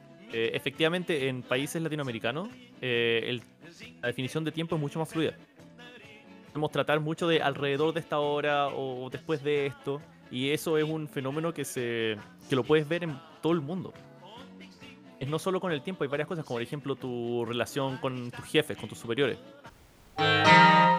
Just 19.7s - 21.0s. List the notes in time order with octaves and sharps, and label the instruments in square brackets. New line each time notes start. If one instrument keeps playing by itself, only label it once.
[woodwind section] G#2 A4 G5 [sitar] D#3
[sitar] D#3 G3 D#5 [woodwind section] F3 A#5